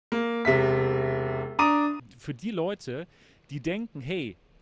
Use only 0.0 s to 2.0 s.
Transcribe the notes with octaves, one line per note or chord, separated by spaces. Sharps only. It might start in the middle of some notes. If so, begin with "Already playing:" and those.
A#3
E1 C3 E5 B6
D4 A#5 D6 D#6 D#7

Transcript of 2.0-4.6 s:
für die Leute, die denken, hey,